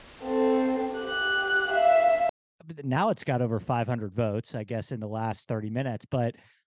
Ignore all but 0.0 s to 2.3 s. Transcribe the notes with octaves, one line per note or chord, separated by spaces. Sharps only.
C4 A4
G4 F#6
E5 F5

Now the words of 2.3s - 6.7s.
uh, now it's got over 500 votes, I guess, in the last 30 minutes. But